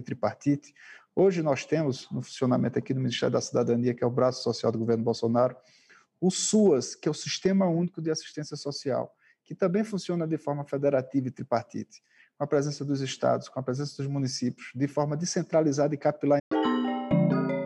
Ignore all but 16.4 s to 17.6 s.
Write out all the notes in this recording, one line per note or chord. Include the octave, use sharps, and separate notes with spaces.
D#4 G4 A4 C5 G5 A5
B3 C6 E6 A#6 F#7
D5 G5
D3 F3 G#3 D5
C4 G4 D#6
C#5